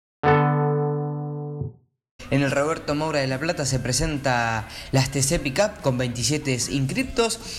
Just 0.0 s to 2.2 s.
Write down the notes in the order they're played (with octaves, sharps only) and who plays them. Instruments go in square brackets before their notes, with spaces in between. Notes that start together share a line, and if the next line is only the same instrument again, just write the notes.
[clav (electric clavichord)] D3 B3 A4